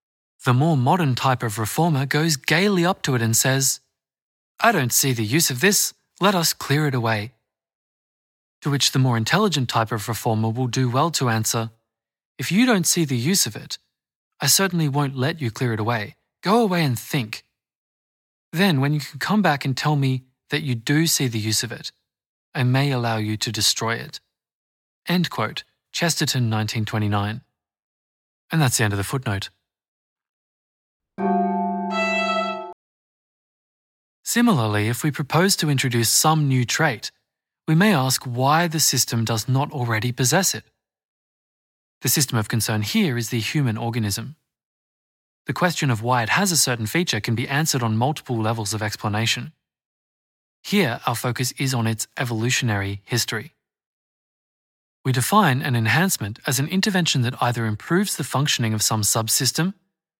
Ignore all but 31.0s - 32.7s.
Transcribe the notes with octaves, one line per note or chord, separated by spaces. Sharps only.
F3 G3 F#4 G5
E5